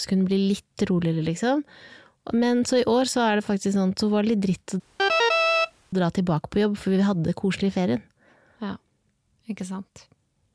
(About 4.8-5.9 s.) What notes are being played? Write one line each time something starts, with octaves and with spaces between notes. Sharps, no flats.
G4
E5
A#4
E5